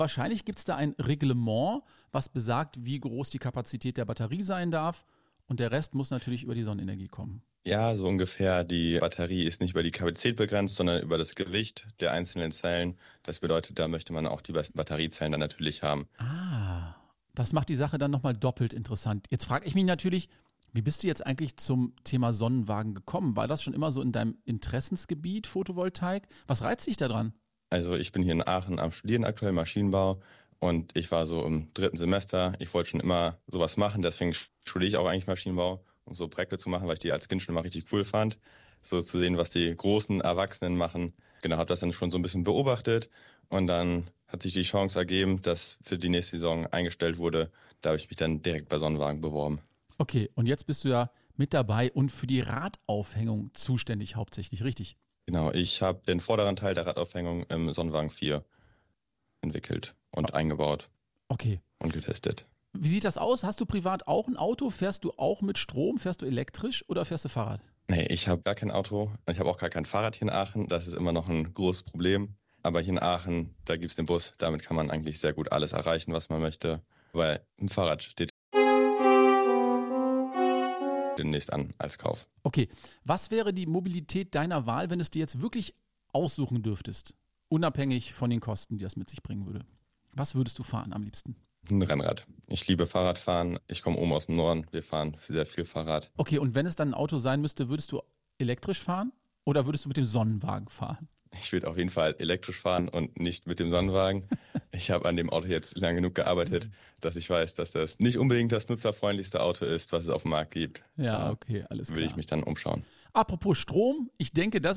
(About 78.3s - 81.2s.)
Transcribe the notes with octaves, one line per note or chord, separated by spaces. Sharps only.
C4 G#4
C4 G4
B3
C4
C4 F#4
C#4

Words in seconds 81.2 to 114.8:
demnächst an als Kauf. Okay. Was wäre die Mobilität deiner Wahl, wenn du es dir jetzt wirklich aussuchen dürftest? Unabhängig von den Kosten, die das mit sich bringen würde. Was würdest du fahren am liebsten? Ein Rennrad. Ich liebe Fahrradfahren. Ich komme oben aus dem Norden. Wir fahren sehr viel Fahrrad. Okay, und wenn es dann ein Auto sein müsste, würdest du elektrisch fahren oder würdest du mit dem Sonnenwagen fahren? Ich würde auf jeden Fall elektrisch fahren und nicht mit dem Sonnenwagen. Ich habe an dem Auto jetzt lang genug gearbeitet, dass ich weiß, dass das nicht unbedingt das nutzerfreundlichste Auto ist, was es auf dem Markt gibt. Ja, okay, alles klar. Würde ich mich dann umschauen. Apropos Strom, ich denke, das